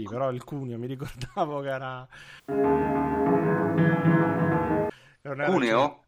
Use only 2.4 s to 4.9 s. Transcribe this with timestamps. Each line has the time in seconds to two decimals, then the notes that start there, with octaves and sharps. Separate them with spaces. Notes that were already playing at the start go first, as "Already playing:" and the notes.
2.48 C#3 G#3
2.64 D#2
2.79 C#3 G#3
2.95 D#2
3.10 C#3 G#3
3.26 A1
3.42 G#2 E3
3.58 A1
3.74 G#2 E3
3.90 A1
4.05 G#2 E3
4.21 A1
4.36 G#2 E3
4.52 D#2
4.67 D#3 G#3 D#4